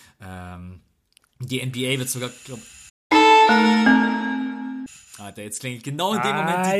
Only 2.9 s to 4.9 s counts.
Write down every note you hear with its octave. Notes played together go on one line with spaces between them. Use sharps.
D#4 A4
A3 A#4
C4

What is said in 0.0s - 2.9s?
Ähm, die NBA wird sogar, glaub,